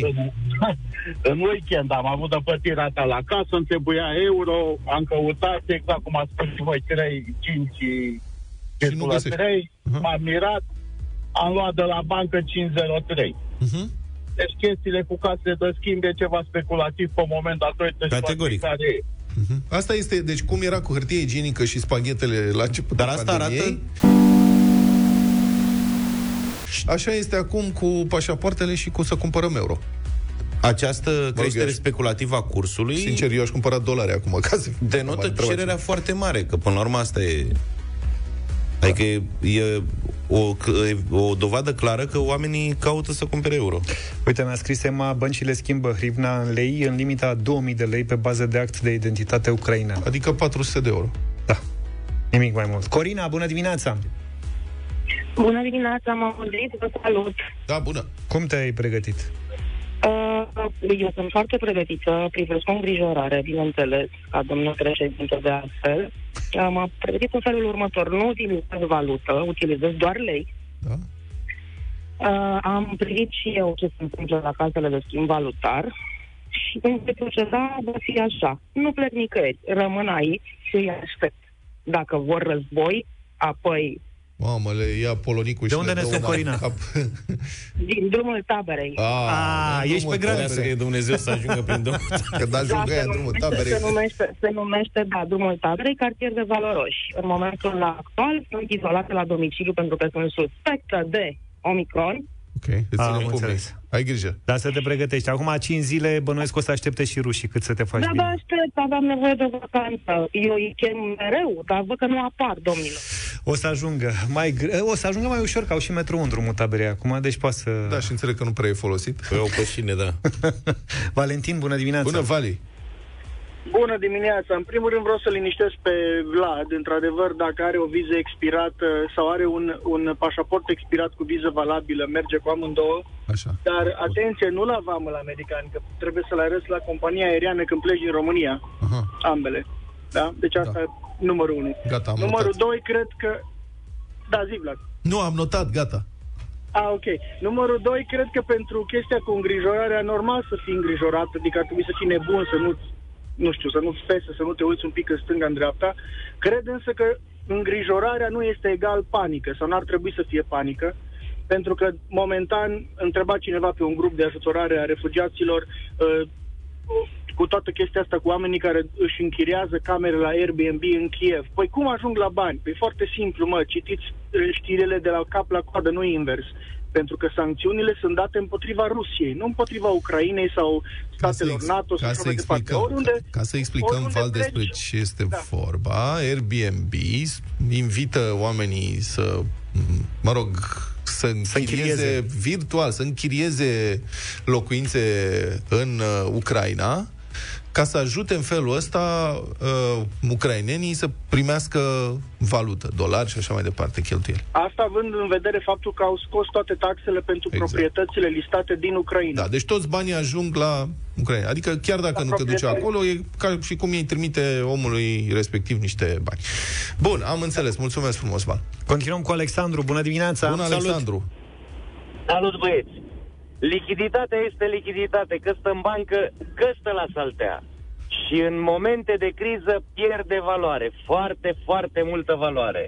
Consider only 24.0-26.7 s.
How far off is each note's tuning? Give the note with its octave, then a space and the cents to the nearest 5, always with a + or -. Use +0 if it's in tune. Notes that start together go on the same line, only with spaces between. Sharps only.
G3 -25 B3 -40 D4 -10